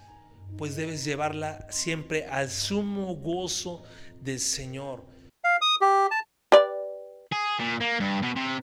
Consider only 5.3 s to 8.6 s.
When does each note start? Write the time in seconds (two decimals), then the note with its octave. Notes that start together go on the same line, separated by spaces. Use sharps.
5.44 F5
5.61 D#6
5.81 G4
6.11 A5
6.52 G4 B4 D5
7.33 G#4
7.60 A#2
7.81 A#3
8.00 G2
8.22 B2
8.36 C3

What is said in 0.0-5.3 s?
pues debes llevarla siempre al sumo gozo del Señor.